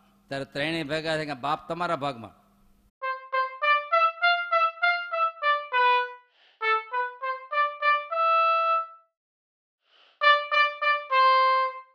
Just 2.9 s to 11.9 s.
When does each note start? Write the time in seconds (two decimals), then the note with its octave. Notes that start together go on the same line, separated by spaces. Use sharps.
3.03 C5
3.33 C5
3.63 D5
3.92 E5
4.23 F5
4.52 E5
4.82 F5
5.13 E5
5.43 D5
5.73 B4
6.62 A4
6.92 B4
7.22 C5
7.52 D5
7.82 D5
8.12 E5
10.22 D5
10.52 D5
10.82 D5
11.12 C5